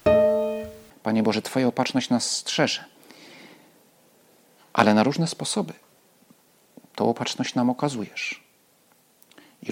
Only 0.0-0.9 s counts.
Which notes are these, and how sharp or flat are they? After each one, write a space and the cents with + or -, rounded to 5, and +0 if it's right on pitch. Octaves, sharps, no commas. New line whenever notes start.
A3 +5 A4 +0 D#5 -15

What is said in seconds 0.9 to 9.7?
Panie Boże, Twoja opatrzność nas strzeże. Ale na różne sposoby tą opatrzność nam okazujesz. I